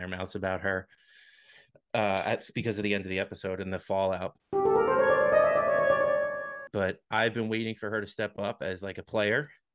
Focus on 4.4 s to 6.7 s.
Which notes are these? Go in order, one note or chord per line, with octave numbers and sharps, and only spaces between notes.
G4
A4
A#4
C5
C#5
D5
D5
D#5
E5
D5
C#5
C#5
D5
C#5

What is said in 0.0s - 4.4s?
their mouths about her uh, at, because of the end of the episode and the fallout.